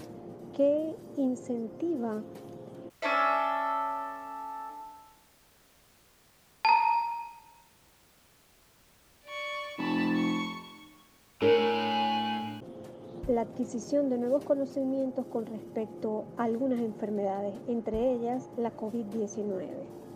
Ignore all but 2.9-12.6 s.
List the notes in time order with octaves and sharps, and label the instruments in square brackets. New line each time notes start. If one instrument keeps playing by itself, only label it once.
[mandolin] C#4 D4 A4 E5
[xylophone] A5 A#5
[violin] D5 C#6
[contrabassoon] F1 [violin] A5 B5
[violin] C#6
[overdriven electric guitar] A2 [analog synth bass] D4 [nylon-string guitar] A#4 C#5 [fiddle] G#5 F#6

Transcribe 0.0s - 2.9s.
que incentiva